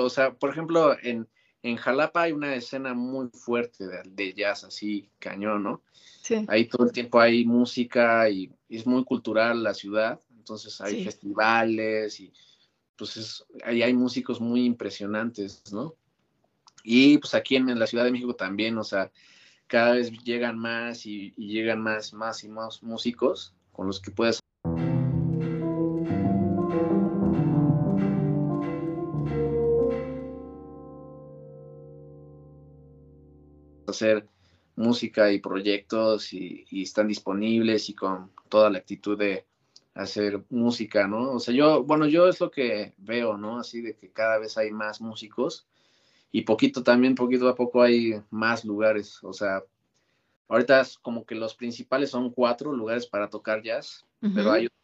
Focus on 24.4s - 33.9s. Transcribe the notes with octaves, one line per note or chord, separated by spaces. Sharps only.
E2
C3
E2
E2
A#3
E3
E4
E3
F3
G2
G2
F3
F4
E3
G3
G3
E2
D3
D3
D3
G3
G4
D3
D4
F4
E3
E3
F4
D2
A#3
A#3
A#3
C4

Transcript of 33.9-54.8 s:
hacer música y proyectos y, están disponibles y con toda la actitud de hacer música, ¿no? O sea, yo, bueno, yo es lo que veo, ¿no? Así de que cada vez hay más músicos y poquito también, poquito a poco hay más lugares, o sea, ahorita es como que los principales son cuatro lugares para tocar jazz, pero hay